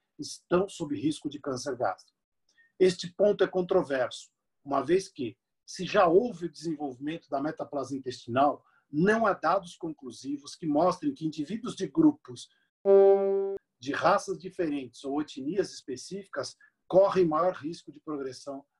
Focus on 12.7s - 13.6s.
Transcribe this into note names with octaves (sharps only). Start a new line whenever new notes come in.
G3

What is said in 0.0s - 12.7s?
estão sob risco de câncer gástrico. Este ponto é controverso, uma vez que, se já houve o desenvolvimento da metaplasia intestinal, não há dados conclusivos que mostrem que indivíduos de grupos